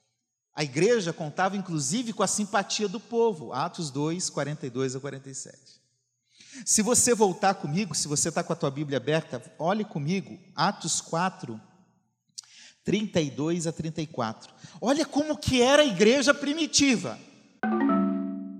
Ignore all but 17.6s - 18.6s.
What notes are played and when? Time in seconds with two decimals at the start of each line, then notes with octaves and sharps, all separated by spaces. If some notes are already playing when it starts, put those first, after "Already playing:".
17.63 A3
17.72 F4
17.80 C#4
17.89 G3